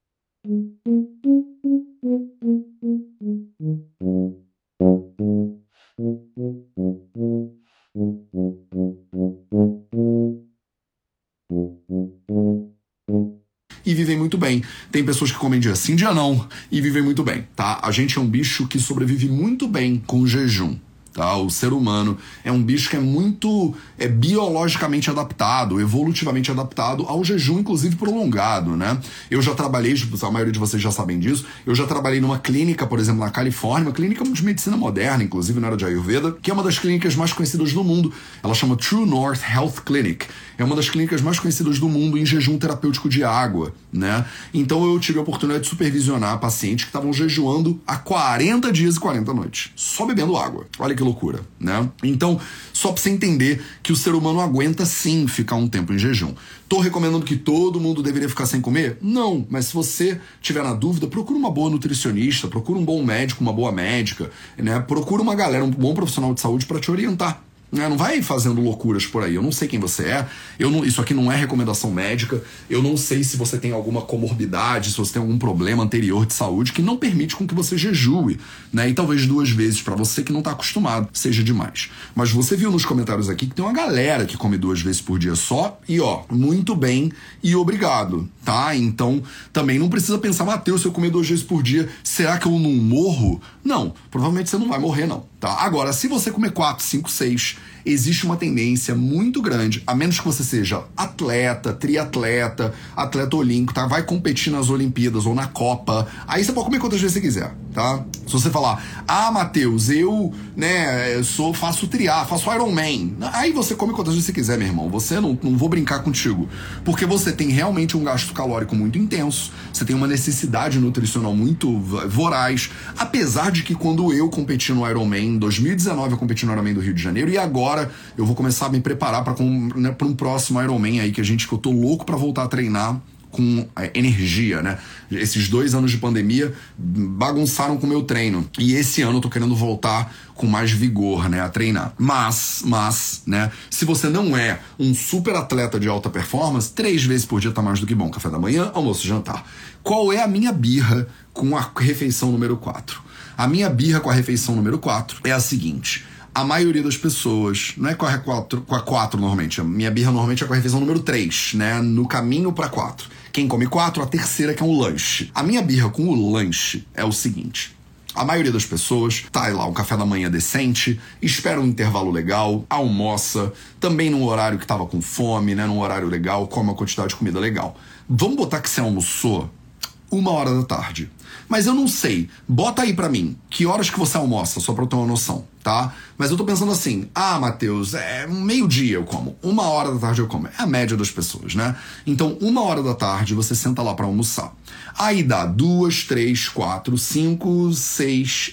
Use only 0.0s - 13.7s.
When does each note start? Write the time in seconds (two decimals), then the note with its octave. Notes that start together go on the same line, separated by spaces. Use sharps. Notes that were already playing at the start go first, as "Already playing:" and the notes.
0.46 G#3
0.86 A#3
1.25 C#4
1.64 C#4
2.04 B3
2.43 A#3
2.83 A#3
3.22 G#3
3.61 D#3
4.01 F#2
4.80 F#2
5.19 G#2
5.98 A#2
6.38 B2
6.77 F#2
7.17 A#2
7.96 G#2
8.34 F#2
8.74 F#2
9.14 F#2
9.53 G#2
9.93 A#2
11.50 F2
11.90 F#2
12.29 G#2
13.08 G#2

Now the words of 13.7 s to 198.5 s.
e vivem muito bem. Tem pessoas que comem dia sim, dia não e vivem muito bem, tá? A gente é um bicho que sobrevive muito bem com jejum, Tá? O ser humano é um bicho que é muito é biologicamente adaptado, evolutivamente adaptado ao jejum, inclusive prolongado, né? Eu já trabalhei, tipo, a maioria de vocês já sabem disso, eu já trabalhei numa clínica, por exemplo, na Califórnia, uma clínica de medicina moderna, inclusive na área de Ayurveda, que é uma das clínicas mais conhecidas do mundo. Ela chama True North Health Clinic. É uma das clínicas mais conhecidas do mundo em jejum terapêutico de água, né? Então eu tive a oportunidade de supervisionar pacientes que estavam jejuando há 40 dias e 40 noites, só bebendo água. Olha que loucura, né? Então, só pra você entender que o ser humano aguenta sim ficar um tempo em jejum. Tô recomendando que todo mundo deveria ficar sem comer? Não, mas se você tiver na dúvida, procura uma boa nutricionista, procura um bom médico, uma boa médica, né? Procura uma galera, um bom profissional de saúde para te orientar. Né? Não vai fazendo loucuras por aí. Eu não sei quem você é. Eu não, isso aqui não é recomendação médica. Eu não sei se você tem alguma comorbidade, se você tem algum problema anterior de saúde que não permite com que você jejue, né? E talvez duas vezes para você que não tá acostumado seja demais. Mas você viu nos comentários aqui que tem uma galera que come duas vezes por dia só e ó, muito bem e obrigado, tá? Então também não precisa pensar, Mateus, se eu comer duas vezes por dia, será que eu não morro? Não, provavelmente você não vai morrer não, tá? Agora, se você comer quatro, cinco, seis existe uma tendência muito grande, a menos que você seja atleta, triatleta, atleta olímpico, tá? Vai competir nas Olimpíadas ou na Copa. Aí você pode comer quantas vezes você quiser, tá? Se você falar, ah, Matheus, eu, né, sou, faço triar, faço Ironman. Aí você come quantas vezes você quiser, meu irmão. Você não, não vou brincar contigo. Porque você tem realmente um gasto calórico muito intenso, você tem uma necessidade nutricional muito voraz. Apesar de que quando eu competi no Ironman, em 2019 eu competi no Ironman do Rio de Janeiro, e agora agora eu vou começar a me preparar para né, um próximo Ironman aí que a gente que eu tô louco para voltar a treinar com é, energia, né? Esses dois anos de pandemia bagunçaram com o meu treino. E esse ano eu tô querendo voltar com mais vigor, né? A treinar. Mas, mas, né? Se você não é um super atleta de alta performance, três vezes por dia tá mais do que bom. Café da manhã, almoço jantar. Qual é a minha birra com a refeição número 4? A minha birra com a refeição número 4 é a seguinte a maioria das pessoas, não é com a 4, com a 4 normalmente, a minha birra normalmente é com a refeição número 3, né? No caminho para 4. Quem come 4, a terceira que é um lanche. A minha birra com o lanche é o seguinte: A maioria das pessoas tá lá um café da manhã decente, espera um intervalo legal, almoça, também num horário que tava com fome, né? Num horário legal, come uma quantidade de comida legal. Vamos botar que você almoçou uma hora da tarde. Mas eu não sei. Bota aí para mim. Que horas que você almoça, só pra eu ter uma noção, tá? Mas eu tô pensando assim: ah, Matheus, é meio-dia eu como. Uma hora da tarde eu como. É a média das pessoas, né? Então, uma hora da tarde você senta lá para almoçar. Aí dá duas, três, quatro, cinco, seis.